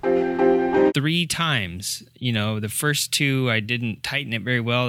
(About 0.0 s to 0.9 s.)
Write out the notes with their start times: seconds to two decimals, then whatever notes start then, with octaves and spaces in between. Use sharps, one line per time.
0.03 F3 C4 G4
0.39 F3 C4 G4
0.73 G3 C4 D#4 G4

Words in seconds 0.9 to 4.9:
three times. You know, the first two I didn't tighten it very well.